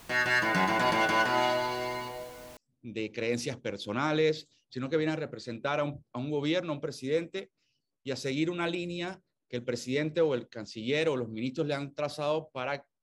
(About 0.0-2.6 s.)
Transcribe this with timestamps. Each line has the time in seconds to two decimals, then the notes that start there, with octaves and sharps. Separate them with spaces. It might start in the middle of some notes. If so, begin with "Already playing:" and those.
0.09 B2
0.26 B2
0.42 A2
0.55 F#2
0.68 A2
0.79 B2
0.92 A2
1.09 A2
1.25 B2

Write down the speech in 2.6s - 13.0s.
de creencias personales, sino que viene a representar a un, a un gobierno, a un presidente y a seguir una línea que el presidente o el canciller o los ministros le han trazado para